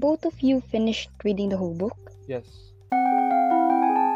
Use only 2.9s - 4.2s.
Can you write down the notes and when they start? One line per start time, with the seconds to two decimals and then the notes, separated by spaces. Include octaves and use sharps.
2.92 C4 F#5
3.06 G5
3.12 G#4
3.18 F#5
3.31 C4 F5
3.50 E4 F#5
3.70 C4 G5
3.82 G#5
3.90 G#4
3.96 A5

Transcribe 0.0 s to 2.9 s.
both of you finish reading the whole book? Yes,